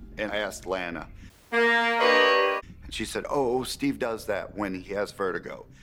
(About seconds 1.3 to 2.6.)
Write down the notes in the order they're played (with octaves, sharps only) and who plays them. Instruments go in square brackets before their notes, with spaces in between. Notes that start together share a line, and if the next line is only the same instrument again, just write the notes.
[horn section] A#3
A#3 D4 G4 B4 C#5 D#5